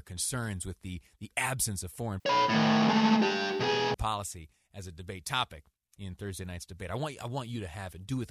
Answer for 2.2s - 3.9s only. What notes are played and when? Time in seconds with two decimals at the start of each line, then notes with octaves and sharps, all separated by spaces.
2.26 C#5 B5
2.49 A2 D#3
2.88 G#3 A3
3.22 D4 G4
3.60 B2 G#4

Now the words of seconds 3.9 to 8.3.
policy as a debate topic." In Thursday night's debate, I want I want you to have it. Do with